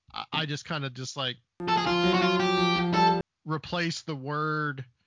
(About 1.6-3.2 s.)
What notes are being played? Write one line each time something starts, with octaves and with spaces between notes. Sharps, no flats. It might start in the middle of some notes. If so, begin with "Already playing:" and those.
Already playing: F3
A4
G#4
F3 F4
F#3
F#4
F4
G4
F3
F3
G3 A4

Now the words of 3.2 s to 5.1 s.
replace the word